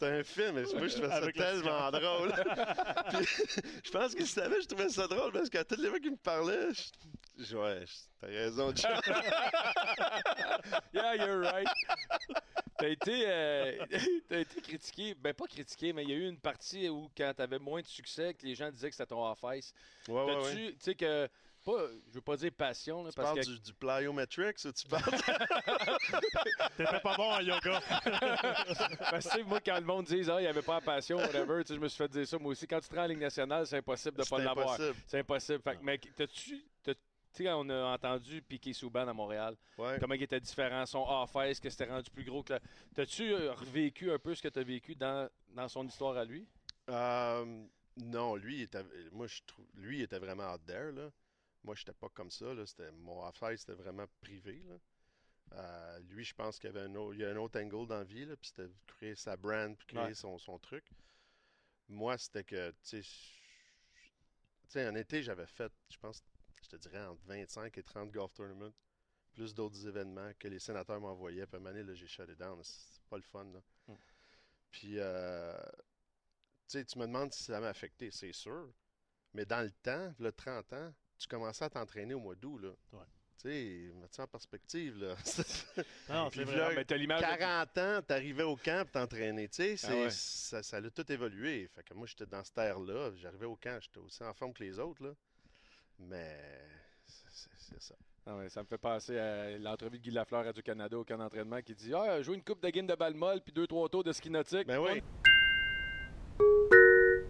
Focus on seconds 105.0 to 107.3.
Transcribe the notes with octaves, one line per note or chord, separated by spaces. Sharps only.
G6 C7 F7
G#4
F#4 A#4 F#6 A6 A#6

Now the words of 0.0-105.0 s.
un film, et moi, je trouvais ça tellement drôle! Puis, je pense qu'il savait, je trouvais ça drôle, parce qu'à toutes les fois qu'il me parlait, je... ouais, t'as raison, John. Yeah, you're right. T'as été, euh, t'as été critiqué, ben pas critiqué, mais il y a eu une partie où quand t'avais moins de succès, que les gens disaient que c'était ton off-ice. Ouais, ouais, T'as-tu, ouais. tu sais que, pas, je veux pas dire passion, là, Tu parce parles que du, du plyometrics ou tu parles... T'étais pas bon en yoga. Parce que, tu sais, moi, quand le monde dit, ah, il n'y avait pas la passion, whatever, tu sais, je me suis fait dire ça. Moi aussi, quand tu te rends en Ligue nationale, c'est impossible de ne pas C'est l'avoir. impossible. C'est impossible. Fait que, mais t'as-tu. Tu sais, on a entendu Piqué Souban à Montréal, Ouais. comment il était différent, son off-ice, que c'était rendu plus gros que la... T'as-tu euh, revécu un peu ce que tu as vécu dans, dans son histoire à lui? Euh, non, lui, il était, moi, je trouve, lui, il était vraiment out there, là. Moi, j'étais pas comme ça, là. C'était, mon affaire, c'était vraiment privé, là. Euh, lui, je pense qu'il y avait un autre, il y a un autre angle dans la vie, là, puis c'était de créer sa brand, puis créer Ouais. son, son truc. Moi, c'était que, je- tu sais, en été, j'avais fait, je pense, je te dirais, entre 25 et 30 golf tournaments, plus d'autres événements que les sénateurs m'envoyaient. Puis à un moment donné, j'ai shut it down. C'est pas le fun, là. Mm. Puis, euh, tu sais, tu me demandes si ça m'a affecté, c'est sûr. Mais dans le temps, le 30 ans, tu commençais à t'entraîner au mois d'août. Ouais. Tu sais, mets ça en perspective, là. Non, c'est là, mais t'as l'image. de- 40 ans, t'arrivais au camp pour t'entraîner. Tu sais, Ah ouais. ça, ça a tout évolué. Fait que moi, j'étais dans cette ère-là. J'arrivais au camp, j'étais aussi en forme que les autres, là. Mais c'est- ça. Ah ouais, ça me fait penser à l'entrevue de Guy Lafleur à Radio-Canada au camp d'entraînement qui dit Ah, jouer une coupe de game de balle molle puis deux, trois tours de ski nautique. Ben oui. On